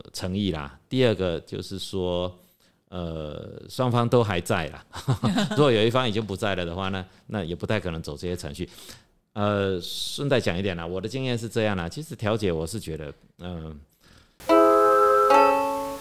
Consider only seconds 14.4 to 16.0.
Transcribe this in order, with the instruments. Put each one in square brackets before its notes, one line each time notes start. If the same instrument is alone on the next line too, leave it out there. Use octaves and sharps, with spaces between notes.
[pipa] E4 [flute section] G#4 C5 E6
[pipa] C#4 A4